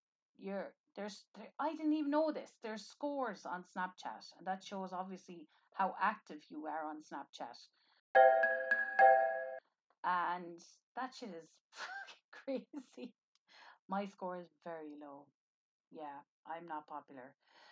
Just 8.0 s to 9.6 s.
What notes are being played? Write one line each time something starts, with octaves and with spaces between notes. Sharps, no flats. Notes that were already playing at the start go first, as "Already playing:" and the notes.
C5 E5 G5 G#6
G#6
G#6
C5 E5 G5 G#6